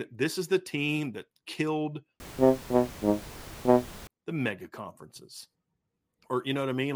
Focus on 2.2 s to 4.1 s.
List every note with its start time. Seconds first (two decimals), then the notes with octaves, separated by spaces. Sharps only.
2.40 C3
2.71 B2
3.03 G#2
3.66 B2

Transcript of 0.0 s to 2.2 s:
This is the team that killed